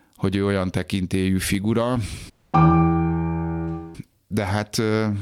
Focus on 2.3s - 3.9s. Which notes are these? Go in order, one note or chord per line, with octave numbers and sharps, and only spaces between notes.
E2 G5 D6